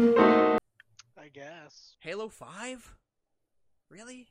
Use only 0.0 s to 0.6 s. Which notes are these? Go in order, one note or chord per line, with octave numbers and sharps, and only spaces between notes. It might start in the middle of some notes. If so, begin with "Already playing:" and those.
Already playing: A#3
A3 D#4 F#4 A4 C5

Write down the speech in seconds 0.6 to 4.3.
I guess Halo Five, really?